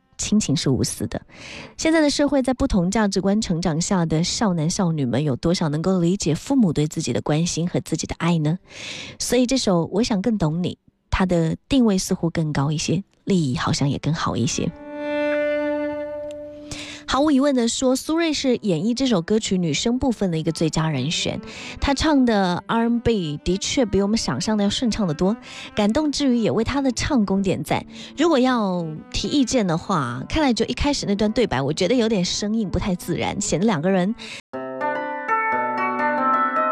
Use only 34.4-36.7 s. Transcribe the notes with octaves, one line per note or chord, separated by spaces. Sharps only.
C3
D4
B5
A4
B2
F#4
D4
C4
E5
D#5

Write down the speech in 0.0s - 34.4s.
亲情是无私的。现在的社会在不同价值观成长下的少男少女们，有多少能够理解父母对自己的关心和自己的爱呢？所以这首我想更懂你。它的定位似乎更高一些，利益好像也更好一些。毫无疑问的说，苏芮是演绎这首歌曲女生部分的一个最佳人选。她唱的 R&B 的确比我们想象的要顺畅的多，感动之余也为她的唱功点赞。如果要提意见的话，看来就一开始那段对白，我觉得有点生硬，不太自然，显得两个人